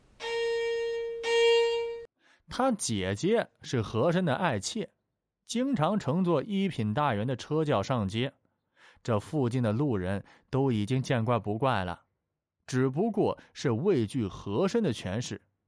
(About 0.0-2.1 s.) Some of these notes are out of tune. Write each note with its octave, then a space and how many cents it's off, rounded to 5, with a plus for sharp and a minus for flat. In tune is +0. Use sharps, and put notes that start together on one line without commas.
A#4 -10
A#4 -5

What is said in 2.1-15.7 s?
他姐姐是和珅的爱妾。”经常乘坐一品大员的车轿上街，这附近的路人都已经见怪不怪了，只不过是畏惧和珅的权势，